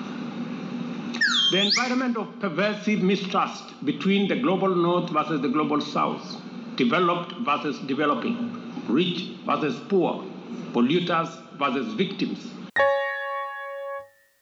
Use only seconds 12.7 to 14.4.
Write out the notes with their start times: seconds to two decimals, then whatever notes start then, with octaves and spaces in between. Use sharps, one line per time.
12.76 C#5 G#5 A6 A#6